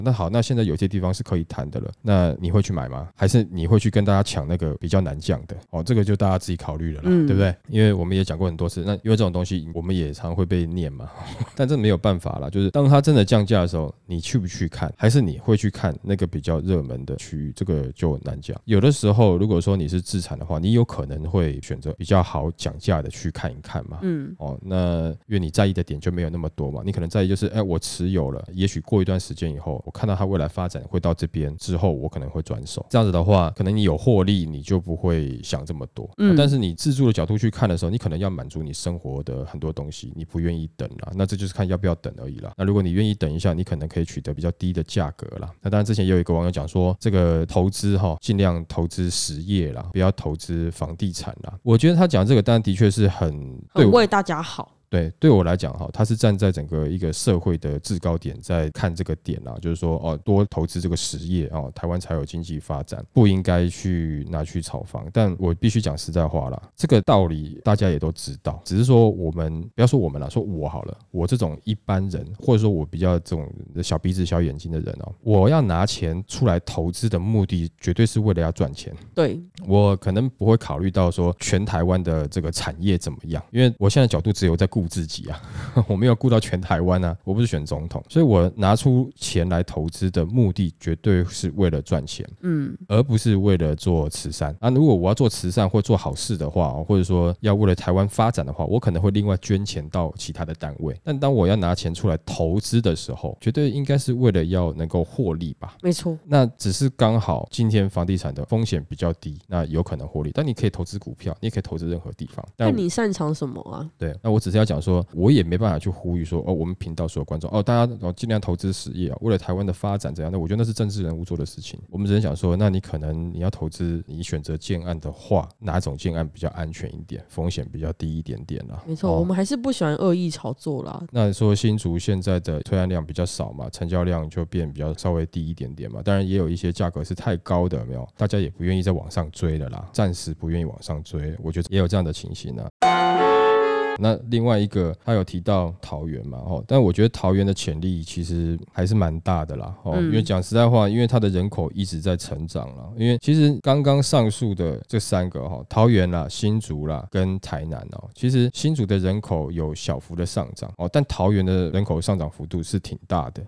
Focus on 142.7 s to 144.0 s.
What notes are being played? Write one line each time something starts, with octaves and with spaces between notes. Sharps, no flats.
F3 F#5
C#4 A4
G#4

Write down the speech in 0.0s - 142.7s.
那好，那现在有些地方是可以谈的了，那你会去买吗？还是你会去跟大家抢那个比较难降的？哦，这个就大家自己考虑了啦，嗯对不对？因为我们也讲过很多次，那因为这种东西我们也常会被念嘛，但这没有办法啦，就是当它真的降价的时候，你去不去看，还是你会去看那个比较热门的区域，这个就难讲。有的时候，如果说你是自产的话，你有可能会选择比较好讲价的去看一看嘛。嗯哦，那因为你在意的点就没有那么多嘛，你可能在意就是，哎，我持有了，也许过一段时间以后，我看到它未来发展会到这边之后，我可能会转手。这样子的话，可能你有获利，你就不会想这么多。嗯嗯，但是你自助的角度去看的时候，你可能要满足你生活的很多东西，你不愿意等啦，那这就是看要不要等而已啦。那如果你愿意等一下，你可能可以取得比较低的价格啦。那当然，之前也有一个网友讲说，这个投资哈，尽量投资实业啦，不要投资房地产啦。我觉得他讲这个，当然的确是很对我为大家好。对，对我来讲哈，他是站在整个一个社会的制高点在看这个点啊，就是说哦，多投资这个实业哦，台湾才有经济发展，不应该去拿去炒房。但我必须讲实在话啦，这个道理大家也都知道，只是说我们不要说我们了，说我好了，我这种一般人，或者说我比较这种小鼻子小眼睛的人哦，我要拿钱出来投资的目的，绝对是为了要赚钱。对，我可能不会考虑到说全台湾的这个产业怎么样，因为我现在角度只有在顾自己啊，我没有顾到全台湾啊，我不是选总统，所以我拿出钱来投资的目的绝对是为了赚钱，嗯而不是为了做慈善啊。如果我要做慈善或做好事的话，或者说要为了台湾发展的话，我可能会另外捐钱到其他的单位。但当我要拿钱出来投资的时候，绝对应该是为了要能够获利吧。没错。那只是刚好今天房地产的风险比较低，那有可能获利。但你可以投资股票，你也可以投资任何地方。但那你擅长什么啊？对，那我只是要讲说，我也没办法去呼吁说，哦，我们频道所有观众，哦，大家哦尽量投资实业啊，为了台湾的发展怎样的？我觉得那是政治人物做的事情。我们只能讲说，那你可能你要投资，你选择建案的话，哪种建案比较安全一点，风险比较低一点点啦？没错，哦我们还是不喜欢恶意炒作啦。那说新竹现在的推案量比较少嘛，成交量就变比较稍微低一点点嘛。当然也有一些价格是太高的，没有，大家也不愿意再往上追了啦，暂时不愿意往上追，我觉得也有这样的情形啊。